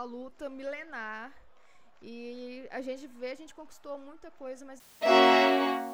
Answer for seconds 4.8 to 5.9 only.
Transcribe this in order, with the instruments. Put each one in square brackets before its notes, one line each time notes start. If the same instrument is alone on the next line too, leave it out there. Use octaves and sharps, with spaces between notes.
[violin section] A#3 C#4 F#4 E5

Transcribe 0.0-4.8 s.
luta milenar e a gente vê, a gente conquistou muita coisa, mas